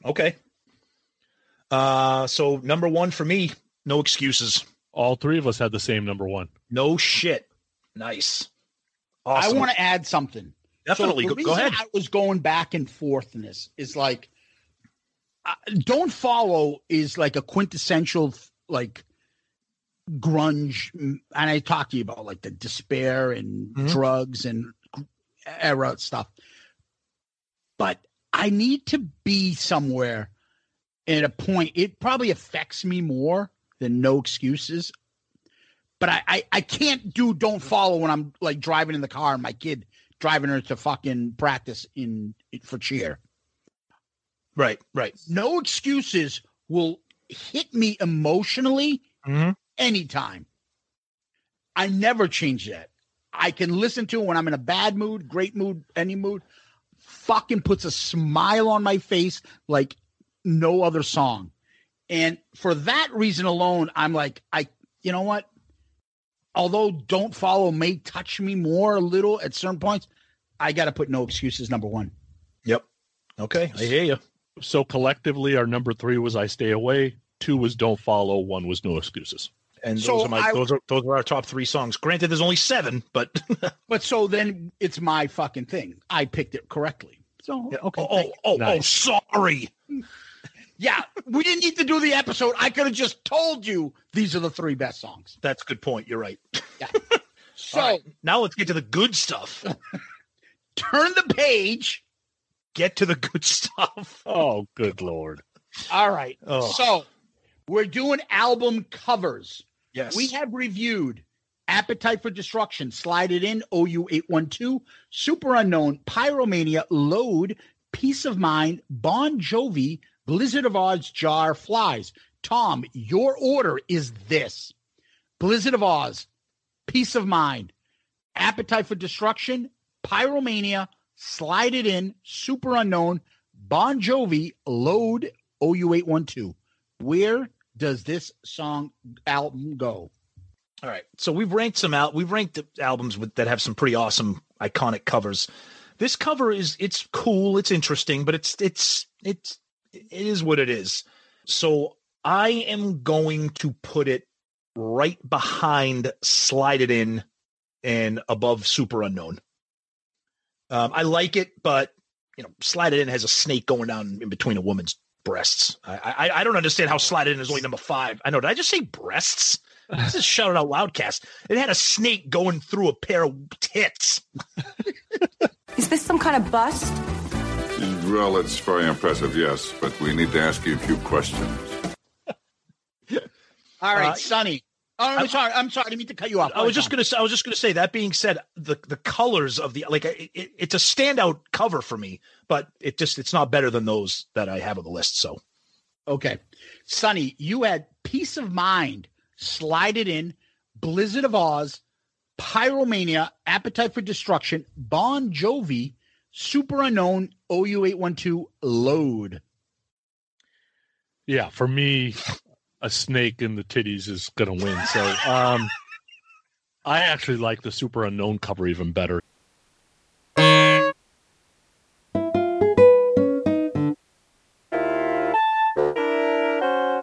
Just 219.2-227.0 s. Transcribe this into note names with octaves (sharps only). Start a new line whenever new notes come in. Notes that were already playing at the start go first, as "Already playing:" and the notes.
D#3 C#5
E4
F4
G#4
B4
C#4
D#4
D3
D#2 E4 F4
A5
D2
D4 E4 A#4
C#4 F#4 C5